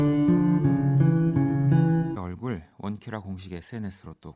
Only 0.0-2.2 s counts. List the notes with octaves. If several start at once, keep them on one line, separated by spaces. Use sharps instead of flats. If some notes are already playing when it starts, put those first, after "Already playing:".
Already playing: D3 D4
F3
C#3
E3
C#3
E3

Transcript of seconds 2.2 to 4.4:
얼굴 원키라 공식 SNS로 또